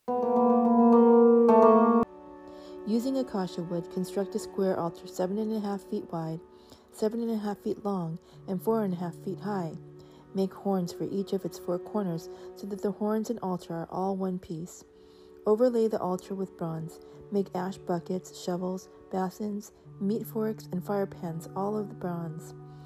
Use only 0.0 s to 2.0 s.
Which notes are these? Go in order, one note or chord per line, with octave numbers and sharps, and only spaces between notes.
B3
A#3
A#3
B3
A#3
A#3
A#3
A3
A#3